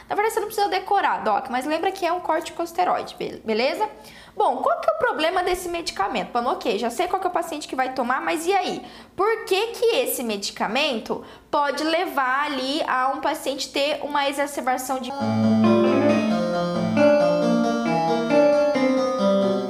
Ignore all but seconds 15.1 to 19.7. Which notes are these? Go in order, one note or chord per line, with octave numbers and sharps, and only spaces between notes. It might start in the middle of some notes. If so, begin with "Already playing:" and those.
Already playing: C#4
A2
A2
G3 F4
A2 C4
C#4
D4
A3 D#4
F3
F3
A2
C#4 D4
F3
A#3
A#3
E3 E4
A#3
C#4 D4
C#4
B3 C4
B3
G3
B2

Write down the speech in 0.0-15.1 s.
Na verdade, você não precisa decorar, Doc, mas lembra que é um corticosteroide, beleza? Bom, qual que é o problema desse medicamento? Bom, ok, já sei qual que é o paciente que vai tomar, mas e aí? Por que que esse medicamento pode levar ali a um paciente ter uma exacerbação de